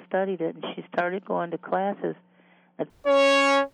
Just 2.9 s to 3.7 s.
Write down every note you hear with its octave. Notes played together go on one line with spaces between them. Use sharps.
C#4 C#5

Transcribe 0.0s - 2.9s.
studied it and she started going to classes at